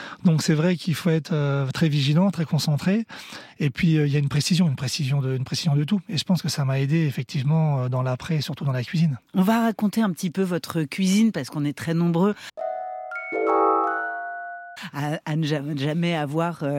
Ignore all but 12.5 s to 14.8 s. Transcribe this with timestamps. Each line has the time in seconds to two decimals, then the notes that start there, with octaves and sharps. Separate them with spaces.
12.57 D#5 E5 F#5
13.11 F6 C#7
13.32 E4 G4 A4 B4 D5 F5
13.47 G5 G#5 A#5 C#6 D#6 E6
13.84 F5 F#6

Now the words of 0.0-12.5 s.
Donc c'est vrai qu'il faut être très vigilant, très concentré. Et puis il y a une précision, une précision de, une précision de tout. Et je pense que ça m'a aidé effectivement dans l'après, surtout dans la cuisine. On va raconter un petit peu votre cuisine parce qu'on est très nombreux